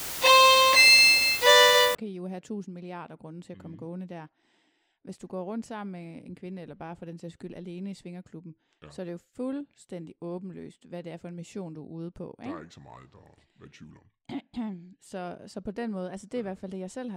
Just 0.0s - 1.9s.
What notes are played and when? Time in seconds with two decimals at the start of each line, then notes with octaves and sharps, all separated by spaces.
0.22 C5 C6
0.75 C7 E7
1.42 B4 D5